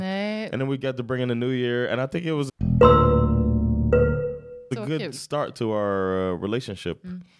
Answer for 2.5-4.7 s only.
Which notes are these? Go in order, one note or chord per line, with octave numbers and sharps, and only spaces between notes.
E1
D1 D2 A#2 B4 C6 E6
B4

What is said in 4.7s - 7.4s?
a good start to our uh, relationship